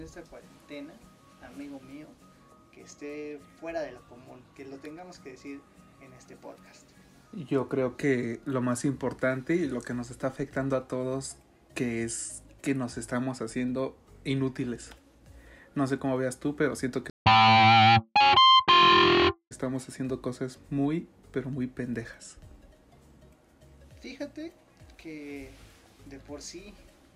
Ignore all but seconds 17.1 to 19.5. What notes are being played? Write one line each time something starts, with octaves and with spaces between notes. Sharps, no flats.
A2
F#4 G#5
C6
F4 G4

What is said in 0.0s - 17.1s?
esta cuarentena, amigo mío, que esté fuera de lo común, que lo tengamos que decir en este podcast? Yo creo que lo más importante y lo que nos está afectando a todos, que es que nos estamos haciendo inútiles. No sé cómo veas tú, pero siento que